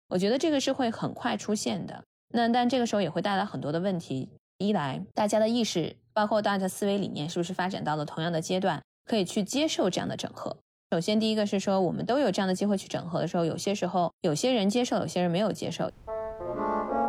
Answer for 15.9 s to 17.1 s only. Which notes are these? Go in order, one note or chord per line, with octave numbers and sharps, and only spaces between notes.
A3
B2 F3
G#3 A3 D4
D2 A#3 C#4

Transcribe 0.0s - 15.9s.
我觉得这个是会很快出现的。那但这个时候也会带来很多的问题：一来大家的意识，包括大家的思维理念，是不是发展到了同样的阶段，可以去接受这样的整合？首先，第一个是说，我们都有这样的机会去整合的时候，有些时候有些人接受，有些人没有接受。